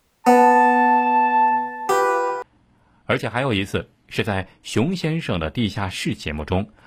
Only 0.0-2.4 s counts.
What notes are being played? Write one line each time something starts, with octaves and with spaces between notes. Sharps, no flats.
B3 A5
F4 G4 B4